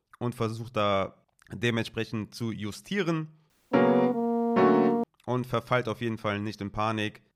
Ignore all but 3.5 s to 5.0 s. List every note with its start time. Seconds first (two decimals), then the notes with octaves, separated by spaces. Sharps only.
3.73 C#3 F#3 A#3 B3 C#4
4.14 A#3
4.56 D3 F#3 A3 C#4 F#4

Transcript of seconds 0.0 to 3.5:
und versucht da dementsprechend zu justieren